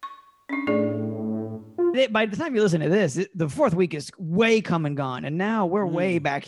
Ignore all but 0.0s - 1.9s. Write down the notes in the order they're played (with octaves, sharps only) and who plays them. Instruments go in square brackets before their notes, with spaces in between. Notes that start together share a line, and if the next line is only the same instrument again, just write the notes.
[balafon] C#6
C#4 D4
[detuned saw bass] A2 [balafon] D4 G#4 D5
[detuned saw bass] F4